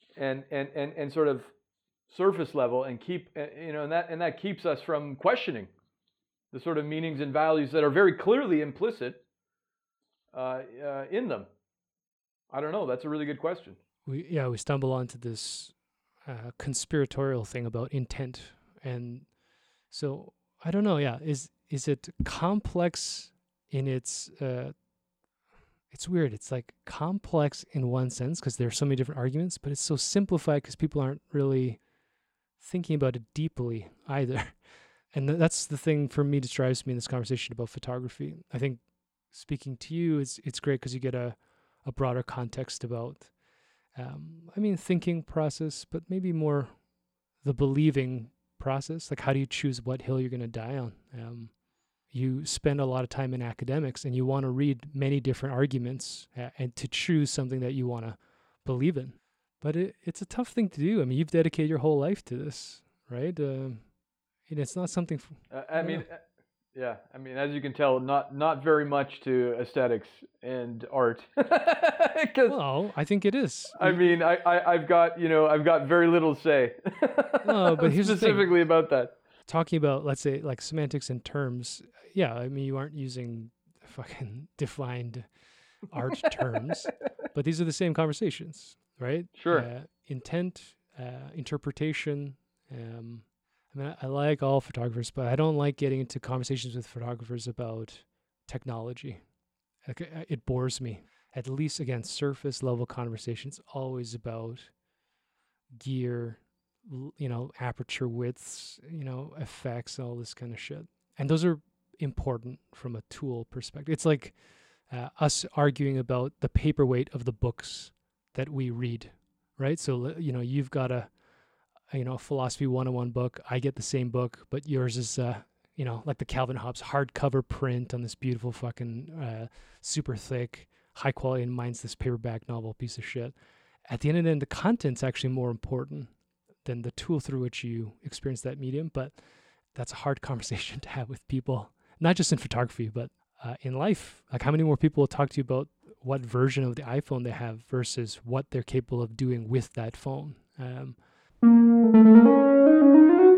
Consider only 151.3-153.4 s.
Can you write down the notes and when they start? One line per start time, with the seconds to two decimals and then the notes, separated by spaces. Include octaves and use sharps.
151.43 A#3
151.83 A3
151.94 A3
152.05 A3
152.15 A#3
152.26 C#4
152.66 D#4
152.81 C#4
152.94 D#4
153.09 F4
153.19 F#4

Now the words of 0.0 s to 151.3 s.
And, and, and, and sort of surface level and keep, eh, you know, and that, and that keeps us from questioning the sort of meanings and values that are very clearly implicit uh, uh, in them. I don't know. That's a really good question. We, yeah, we stumble onto this uh, conspiratorial thing about intent. And so I don't know. Yeah. Is, is it complex in its uh, it's weird. It's like complex in one sense because there are so many different arguments but it's so simplified because people aren't really thinking about it deeply either. And that's the thing for me that drives me in this conversation about photography. I think speaking to you it's it's great because you get a, a broader context about um, i mean thinking process but maybe more the believing process. Like how do you choose what hill you're going to die on? Um, you spend a lot of time in academics and you want to read many different arguments and to choose something that you want to believe in. But it, it's a tough thing to do. I mean, you've dedicated your whole life to this, right? Um, and it's not something. F- uh, I mean, uh, yeah. I mean, as you can tell, not not very much to aesthetics and art. well, I think it is. I mean, I, I have got you know I've got very little say. no, but here's specifically about that talking about let's say like semantics and terms yeah i mean you aren't using fucking defined art terms but these are the same conversations right? Sure. Uh, intent uh, interpretation um, i mean I, I like all photographers but i don't like getting into conversations with photographers about technology. Uh, it bores me. At least again surface level conversations always about gear you know, aperture widths, you know, effects, all this kind of shit. And those are important from a tool perspective. It's like uh, us arguing about the paperweight of the books that we read, right? So, you know, you've got a, you know, philosophy 101 book. I get the same book, but yours is, uh, you know, like the Calvin Hobbes hardcover print on this beautiful fucking uh, super thick, high quality, and mine's this paperback novel piece of shit. At the end of the day, the content's actually more important than the tool through which you experience that medium. But that's a hard conversation to have with people, not just in photography, but uh, in life. Like, how many more people will talk to you about what version of the iPhone they have versus what they're capable of doing with that phone? Um,